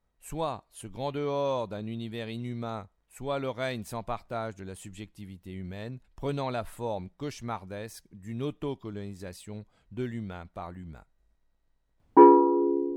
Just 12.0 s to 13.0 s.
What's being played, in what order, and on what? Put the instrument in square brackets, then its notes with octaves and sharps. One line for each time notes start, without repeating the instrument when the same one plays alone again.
[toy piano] C#4 F4 G#4 B4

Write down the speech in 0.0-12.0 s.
soit ce grand dehors d'un univers inhumain, soit le règne sans partage de la subjectivité humaine, prenant la forme cauchemardesque d'une autocolonisation de l'humain par l'humain.